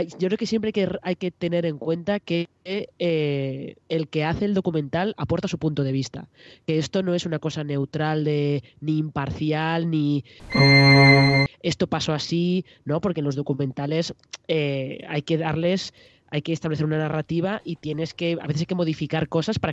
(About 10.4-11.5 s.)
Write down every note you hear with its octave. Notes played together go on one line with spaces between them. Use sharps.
C#3 C7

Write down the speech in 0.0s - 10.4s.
yo creo que siempre hay que, hay que tener en cuenta que eh, el que hace el documental aporta su punto de vista, que esto no es una cosa neutral de ni imparcial ni